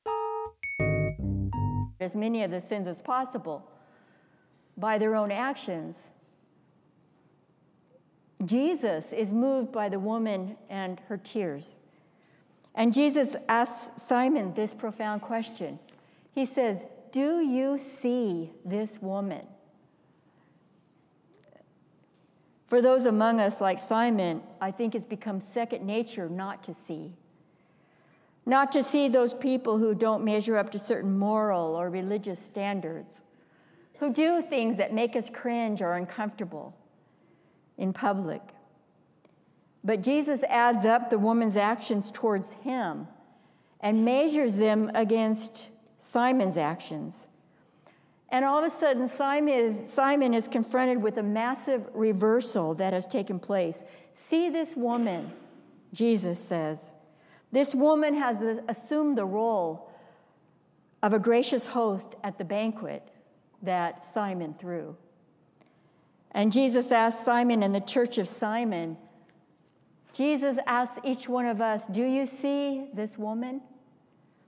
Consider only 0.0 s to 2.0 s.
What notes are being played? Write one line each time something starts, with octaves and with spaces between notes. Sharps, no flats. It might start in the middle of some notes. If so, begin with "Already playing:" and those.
A4 G#5 A#5 D#6
C#7
G#1 D3 F#4 D#5 C#7
C2 G2
G1 G#2 B3 A#5